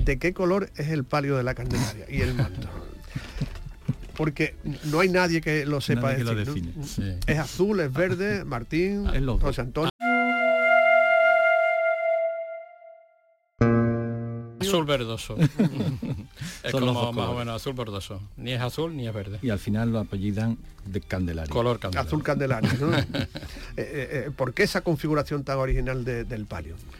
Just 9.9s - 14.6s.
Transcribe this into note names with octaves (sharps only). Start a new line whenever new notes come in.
B3 F5
E5
A#2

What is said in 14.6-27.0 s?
Azul verdoso. es Son los como dos más o menos azul verdoso. Ni es azul ni es verde. Y al final lo apellidan de Candelaria. Color Candelaria. Azul Candelaria, ¿no? Eh, eh, eh, ¿Por qué esa configuración tan original de- del palio?